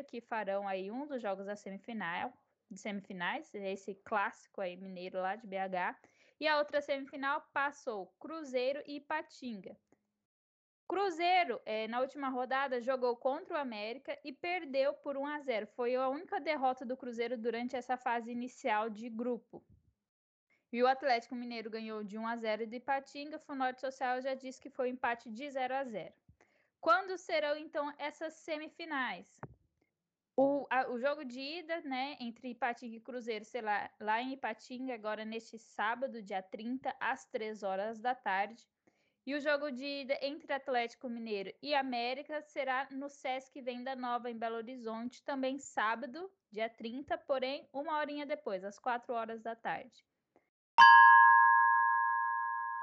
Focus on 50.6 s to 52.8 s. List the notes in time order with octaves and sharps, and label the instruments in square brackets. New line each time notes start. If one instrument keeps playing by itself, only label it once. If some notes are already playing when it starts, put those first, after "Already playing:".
[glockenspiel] A#5 C6 G#6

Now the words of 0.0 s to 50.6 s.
que farão aí um dos jogos da semifinal, de semifinais, esse clássico aí mineiro lá de BH. E a outra semifinal passou Cruzeiro e Patinga. Cruzeiro, é, na última rodada, jogou contra o América e perdeu por 1 a 0. Foi a única derrota do Cruzeiro durante essa fase inicial de grupo. E o Atlético Mineiro ganhou de 1 a 0 de Ipatinga. O Funorte Social já disse que foi um empate de 0 a 0. Quando serão então essas semifinais? O, a, o jogo de ida, né, entre Ipatinga e Cruzeiro será lá em Ipatinga, agora neste sábado, dia 30, às 3 horas da tarde. E o jogo de ida entre Atlético Mineiro e América será no Sesc Venda Nova, em Belo Horizonte, também sábado, dia 30, porém uma horinha depois, às 4 horas da tarde.